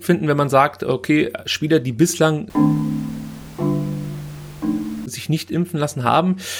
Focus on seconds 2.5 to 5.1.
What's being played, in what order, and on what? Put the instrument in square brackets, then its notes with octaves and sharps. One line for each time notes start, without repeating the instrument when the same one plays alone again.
[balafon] D#3 A3 C4 D4
D3 G3 D4 F4
F3 A3 D4 D#4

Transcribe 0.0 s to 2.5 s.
finden, wenn man sagt, okay, Spieler, die bislang